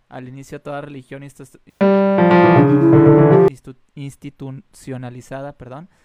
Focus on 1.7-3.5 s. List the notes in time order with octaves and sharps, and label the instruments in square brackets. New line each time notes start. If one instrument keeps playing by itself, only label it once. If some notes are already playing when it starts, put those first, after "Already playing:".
[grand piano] G3
F3
F3
E3
[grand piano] C#3 [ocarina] D4
[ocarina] D4
E4
[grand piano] D3
D3
E3
[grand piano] F3 [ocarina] G4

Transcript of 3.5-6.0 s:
institucionalizada, perdón,